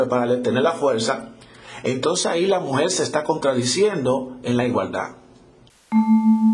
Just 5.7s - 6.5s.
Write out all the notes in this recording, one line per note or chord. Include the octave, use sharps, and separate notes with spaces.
A3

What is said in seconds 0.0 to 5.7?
para tener la fuerza, entonces ahí la mujer se está contradiciendo en la igualdad.